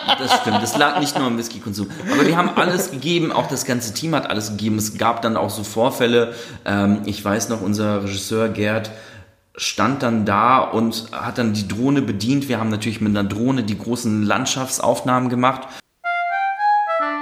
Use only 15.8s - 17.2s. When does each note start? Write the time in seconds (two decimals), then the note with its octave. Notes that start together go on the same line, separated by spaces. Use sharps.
16.05 F5
16.31 G5
16.58 G#5
16.88 E5
17.01 D4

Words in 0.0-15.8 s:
Das stimmt, das lag nicht nur am Whiskykonsum. Aber wir haben alles gegeben, auch das ganze Team hat alles gegeben. Es gab dann auch so Vorfälle. Ähm, ich weiß noch, unser Regisseur Gerd stand dann da und hat dann die Drohne bedient. Wir haben natürlich mit einer Drohne die großen Landschaftsaufnahmen gemacht